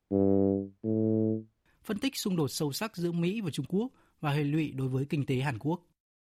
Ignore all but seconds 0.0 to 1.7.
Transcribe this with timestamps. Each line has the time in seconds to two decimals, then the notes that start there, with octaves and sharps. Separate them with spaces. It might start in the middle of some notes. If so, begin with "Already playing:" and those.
0.11 G2
0.84 A2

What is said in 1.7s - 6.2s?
phân tích xung đột sâu sắc giữa Mỹ và Trung Quốc và hệ lụy đối với kinh tế Hàn Quốc.